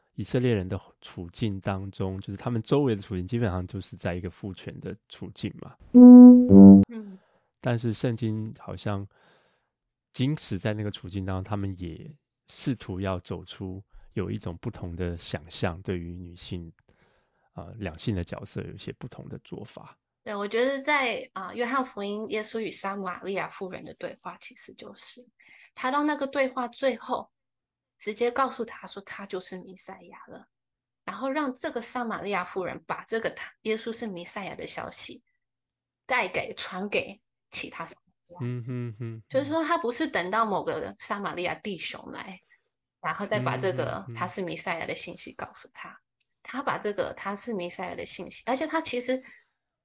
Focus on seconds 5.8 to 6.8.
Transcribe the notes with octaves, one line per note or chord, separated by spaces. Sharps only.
B3
G2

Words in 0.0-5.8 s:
以色列人的处境当中，就是他们周围的处境基本上就是在一个父权的处境嘛。